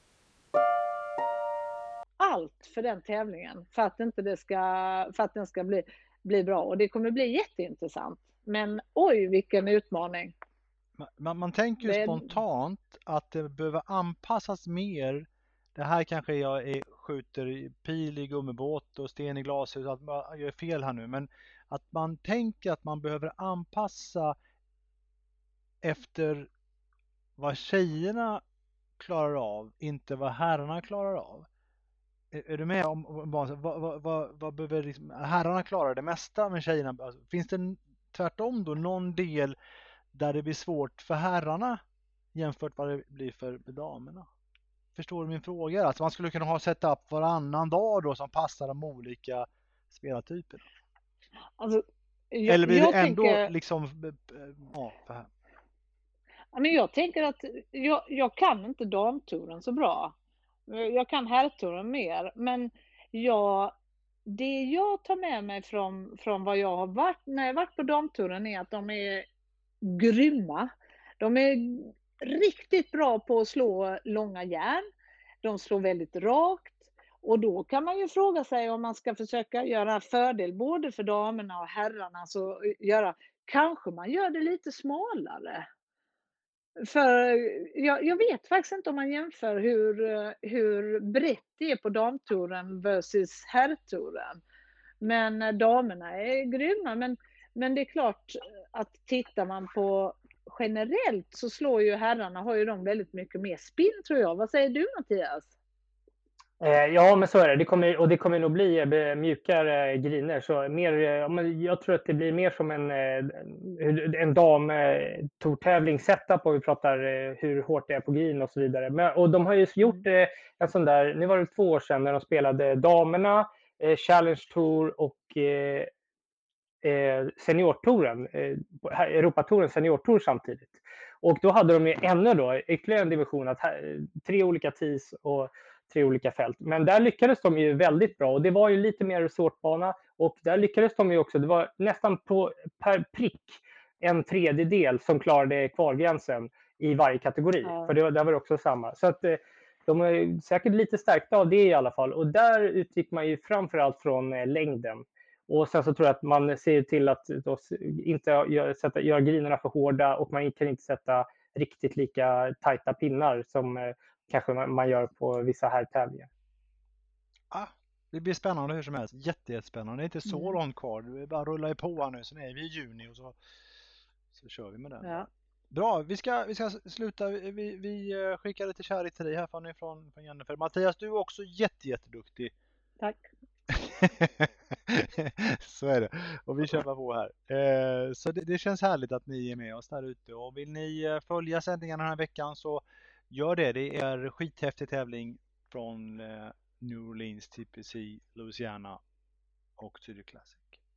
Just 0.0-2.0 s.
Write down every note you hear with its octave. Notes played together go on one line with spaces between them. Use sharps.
D5 F5
A#5